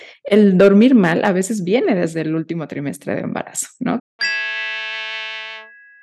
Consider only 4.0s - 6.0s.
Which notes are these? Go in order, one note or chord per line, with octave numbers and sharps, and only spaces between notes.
A3 G#6 B6 E7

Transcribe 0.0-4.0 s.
el dormir mal a veces viene desde el último trimestre de embarazo, ¿no?